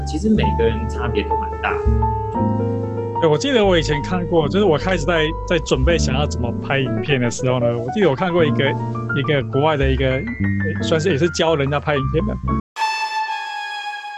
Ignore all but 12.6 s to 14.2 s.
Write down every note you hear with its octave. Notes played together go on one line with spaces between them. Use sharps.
A5
G#5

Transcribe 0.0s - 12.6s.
其实每个人差别都蛮大。对，我记得我以前看过，就是我开始在在准备想要怎么拍影片的时候呢，我记得我看过一个一个国外的一个，算是也是教人家拍影片的，